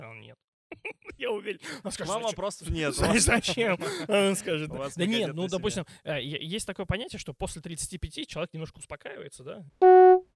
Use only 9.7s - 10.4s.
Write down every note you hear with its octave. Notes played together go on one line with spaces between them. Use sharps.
F#4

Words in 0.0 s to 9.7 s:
Она нет. Я уверен. Она К скажет, вам вопросов нет. Зачем? Он скажет. Да нет, ну, допустим, э, есть такое понятие, что после 35 человек немножко успокаивается, да,